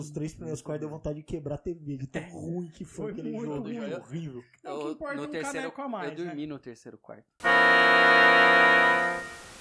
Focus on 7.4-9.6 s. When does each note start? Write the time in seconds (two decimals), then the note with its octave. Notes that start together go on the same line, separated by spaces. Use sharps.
7.45 F3 B3 C#4 E4 A#4